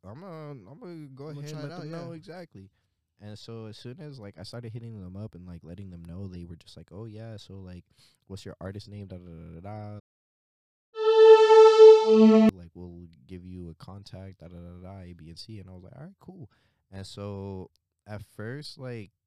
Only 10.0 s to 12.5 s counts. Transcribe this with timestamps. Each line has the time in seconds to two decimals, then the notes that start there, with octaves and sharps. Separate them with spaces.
10.93 A4
12.02 A3